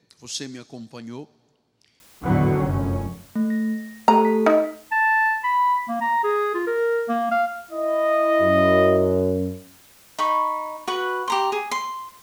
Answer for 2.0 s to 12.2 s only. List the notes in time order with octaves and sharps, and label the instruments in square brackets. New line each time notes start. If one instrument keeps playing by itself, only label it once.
[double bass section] G#1 E2 A2 D3 F#3 B3
F1 A#1 F#2 C#4
[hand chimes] A3
A#6
[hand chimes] A3 G4 A4 [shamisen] A#5
[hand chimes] B6
[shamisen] D#4
[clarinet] A5
B5
A#3
A#5
G#4
F4
A#4
A#3
F5
[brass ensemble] E4 D#5
[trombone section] F#2
[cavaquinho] D#4 B5 C#6
F#4 B4
G4 A#5 C6
G#4
C6